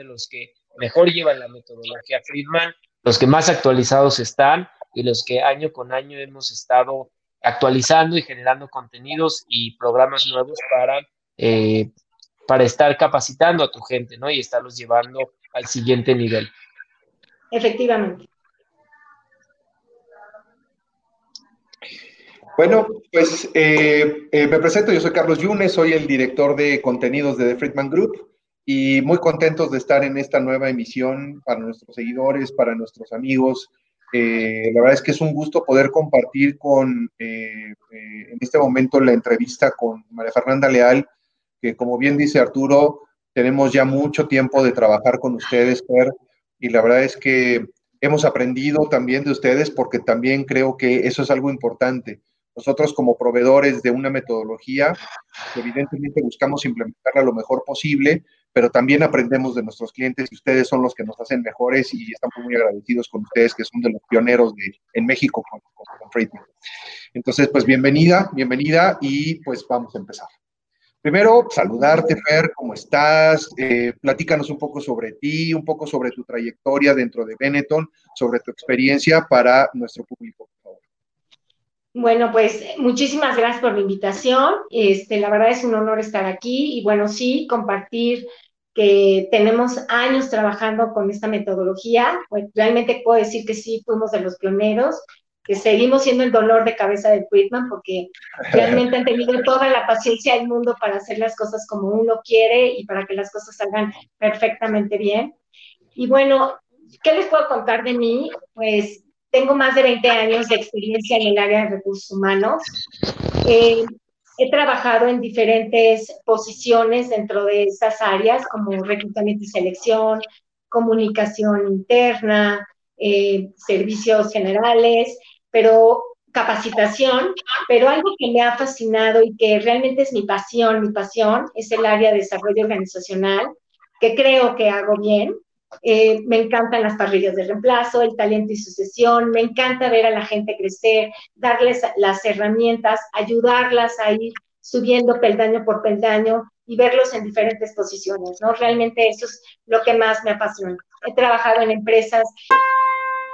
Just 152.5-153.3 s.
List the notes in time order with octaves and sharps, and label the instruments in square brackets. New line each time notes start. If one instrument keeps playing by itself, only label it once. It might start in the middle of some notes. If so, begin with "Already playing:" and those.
[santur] C5